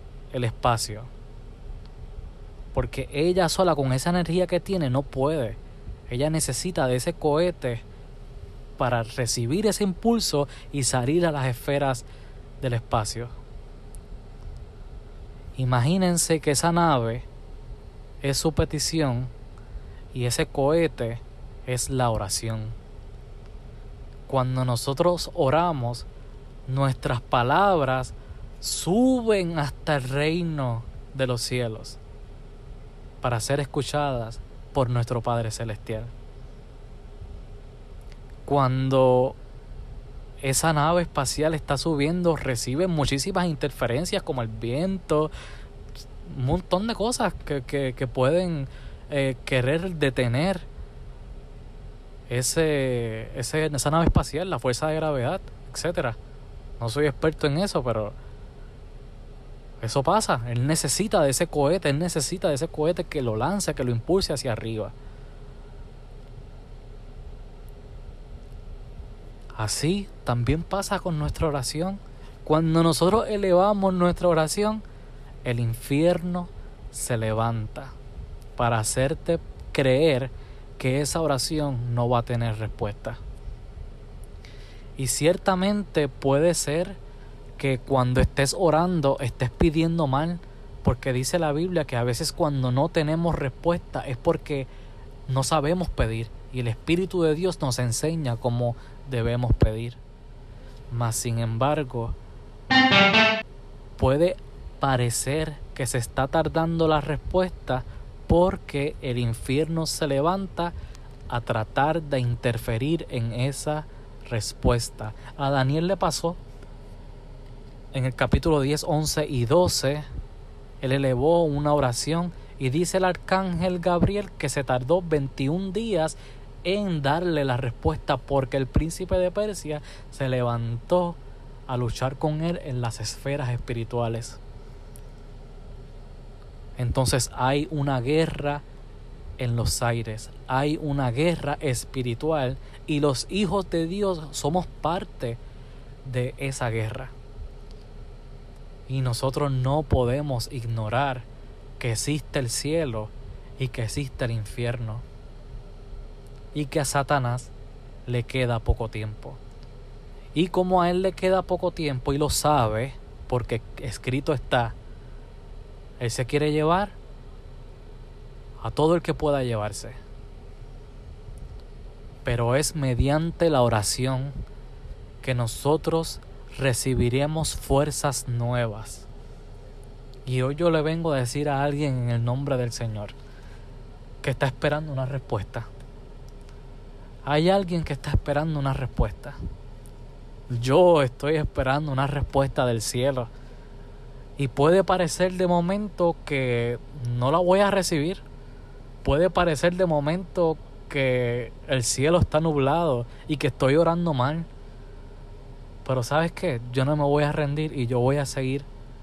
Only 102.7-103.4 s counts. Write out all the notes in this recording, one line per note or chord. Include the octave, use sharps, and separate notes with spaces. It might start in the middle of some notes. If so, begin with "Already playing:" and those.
C4
G3
A3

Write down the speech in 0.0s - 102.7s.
el espacio. Porque ella sola con esa energía que tiene no puede. Ella necesita de ese cohete para recibir ese impulso y salir a las esferas del espacio. Imagínense que esa nave es su petición y ese cohete es la oración. Cuando nosotros oramos, nuestras palabras suben hasta el reino de los cielos para ser escuchadas por nuestro Padre Celestial. Cuando esa nave espacial está subiendo, recibe muchísimas interferencias como el viento, un montón de cosas que, pueden eh, querer detener ese, ese, esa nave espacial, la fuerza de gravedad, etcétera. No soy experto en eso, pero eso pasa. Él necesita de ese cohete, él necesita de ese cohete que lo lance, que lo impulse hacia arriba. Así también pasa con nuestra oración. Cuando nosotros elevamos nuestra oración, el infierno se levanta para hacerte creer que esa oración no va a tener respuesta. Y ciertamente puede ser que cuando estés orando estés pidiendo mal, porque dice la Biblia que a veces cuando no tenemos respuesta es porque no sabemos pedir y el Espíritu de Dios nos enseña cómo debemos pedir. Mas sin embargo,